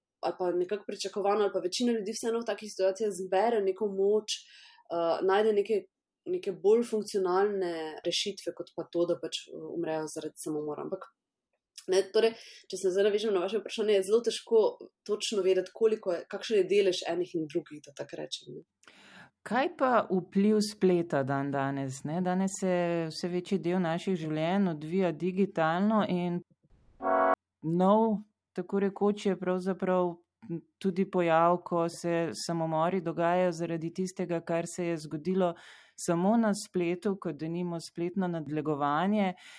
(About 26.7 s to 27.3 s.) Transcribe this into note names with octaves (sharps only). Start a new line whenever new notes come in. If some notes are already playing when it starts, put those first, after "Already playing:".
A#3 C#4 F#4 B4 E5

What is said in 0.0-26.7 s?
ali pa nekako pričakovano, ali pa večina ljudi vseeno v takih situacijah zbere neko moč, uh, najde neke. Neke bolj funkcionalne rešitve, kot pa to, da pač umrejo zaradi samomora. Ampak Ne, torej, če se zdaj navežem na vaše vprašanje, je zelo težko točno vedeti, koliko je, kakšen je delež enih in drugih, da tako rečem. Kaj pa vpliv spleta dan danes? Ne? Danes se vse večji del naših življenj odvija digitalno in